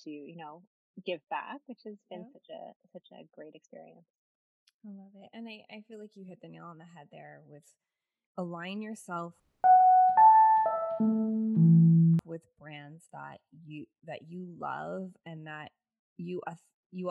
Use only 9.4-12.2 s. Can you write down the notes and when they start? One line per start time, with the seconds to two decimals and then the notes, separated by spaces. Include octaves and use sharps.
9.64 F#5
10.17 A5
10.66 E5
11.00 A3
11.56 E3